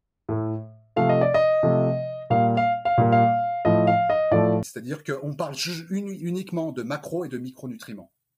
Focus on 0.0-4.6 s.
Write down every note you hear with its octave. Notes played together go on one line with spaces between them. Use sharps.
A2 A3
C3 F3 A3 F5
D#5
D5
D#5
C3 F3 A3
A#2 G3 A#3 F5
F5
F5
A#2 G3 A#3
F5
A2 F3 A3 D#5
F5
D#5
A2 F3 A3 D5